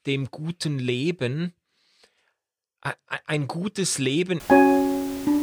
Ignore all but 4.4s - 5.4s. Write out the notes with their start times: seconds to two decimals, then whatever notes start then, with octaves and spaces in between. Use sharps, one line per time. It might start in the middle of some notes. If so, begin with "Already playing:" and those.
4.50 C#4 F#4 C#5 G#5
5.27 D4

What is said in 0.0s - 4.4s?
dem guten Leben, ein gutes Leben